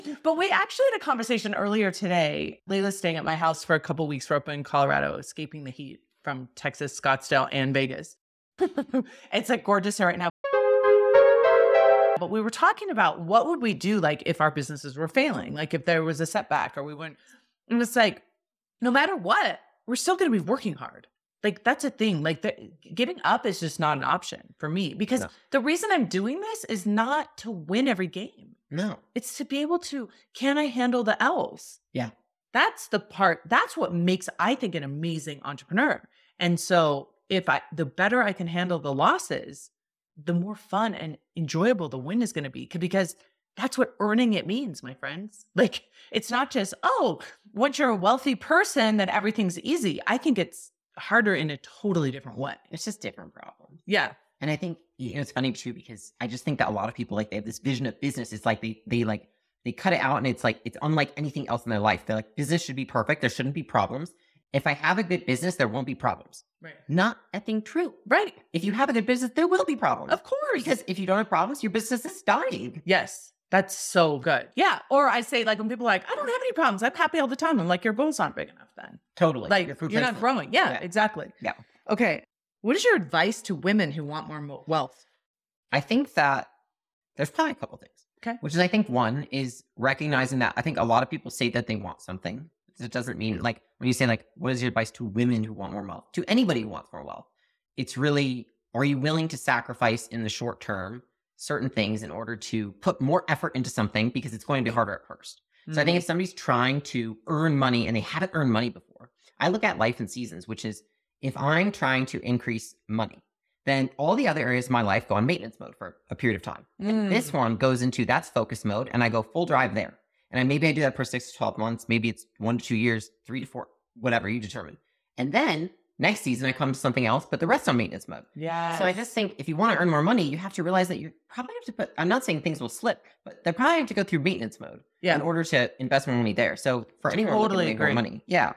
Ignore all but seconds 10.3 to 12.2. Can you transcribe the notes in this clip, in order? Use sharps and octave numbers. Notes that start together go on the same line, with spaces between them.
C#5
G#4 C5
G#4 C5
A#4 C#5
C5 E5
E5 G5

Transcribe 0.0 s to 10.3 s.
But we actually had a conversation earlier today. Leila's staying at my house for a couple weeks. We're up in Colorado, escaping the heat from Texas, Scottsdale, and Vegas. it's like gorgeous here right now.